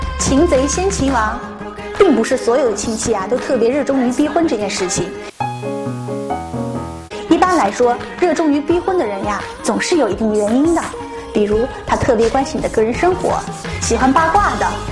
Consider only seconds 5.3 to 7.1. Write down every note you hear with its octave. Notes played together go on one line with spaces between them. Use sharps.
B2 G#5
G#3 C#4
B2
G#3 C#4
E2 F#5
B2 A#3 C#4
E2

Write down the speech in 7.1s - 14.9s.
一般来说，热衷于逼婚的人呀，总是有一定原因的。比如他特别关心你的个人生活，喜欢八卦的，